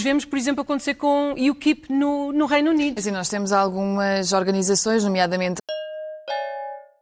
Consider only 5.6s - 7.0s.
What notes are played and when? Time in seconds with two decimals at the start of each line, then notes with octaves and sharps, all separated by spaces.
5.69 D#5
6.28 C#5 D5 E5 G#5 A6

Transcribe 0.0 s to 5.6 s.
vemos, por exemplo, acontecer com o UKIP no, no Reino Unido. Assim, nós temos algumas organizações, nomeadamente